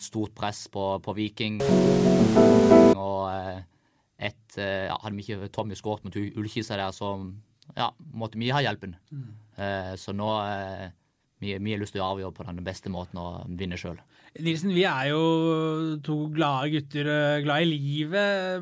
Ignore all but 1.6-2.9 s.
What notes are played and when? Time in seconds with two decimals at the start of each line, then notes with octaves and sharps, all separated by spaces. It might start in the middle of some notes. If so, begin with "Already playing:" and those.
Already playing: C#3
1.68 F#3 B3 E4
1.85 C#3
2.02 F#3 B3 E4
2.19 A2
2.35 G3 B3 E4 A4
2.52 A2
2.69 G3 B3 E4 A4